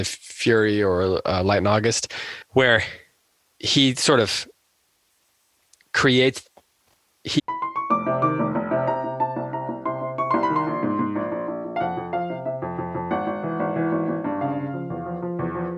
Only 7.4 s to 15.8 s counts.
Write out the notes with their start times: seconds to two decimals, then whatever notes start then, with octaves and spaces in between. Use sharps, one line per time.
7.48 B5
7.62 C6
7.76 C#6
7.90 F1 D6
8.06 C3
8.22 D#3 D6
8.39 F1
8.55 F1
8.71 C3
8.87 C3 A#5
9.04 C3
9.20 C3 A5
9.36 C2
9.53 C3 A#5
9.69 C2
9.85 C3 C6
10.01 C3
10.18 C3 C#6
10.31 C2 C6
10.43 B5
10.50 D#3
10.56 C6
10.67 A#1
10.83 G#2
10.99 G#2
11.16 A#1
11.32 A#1
11.48 A#1
11.64 A#1
11.76 F5
11.80 F2 F#5
11.97 F2
12.13 F3 F5
12.30 C3
12.45 C3 E5
12.62 F2
12.78 F2
12.95 F2
13.11 G#1 F#5
13.27 G#1
13.43 E3
13.60 G#1
13.76 E3
13.92 G#1
14.08 G#1
14.24 G2
14.41 C#3 F5
14.57 C#3
14.74 F3
14.90 E2
15.06 F3
15.22 F3
15.39 E2
15.55 F3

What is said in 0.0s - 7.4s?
fury or uh, light in august where he sort of creates he